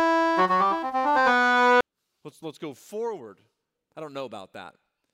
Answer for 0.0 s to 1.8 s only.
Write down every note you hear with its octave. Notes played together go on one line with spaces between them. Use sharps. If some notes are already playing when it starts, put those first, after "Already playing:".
Already playing: E4
F#3 F#4
F#3 F#4
G3 G4
E4
C4
C4
D4
C4 C5
B3 B4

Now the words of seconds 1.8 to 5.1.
Let's, let's go forward. I don't know about that.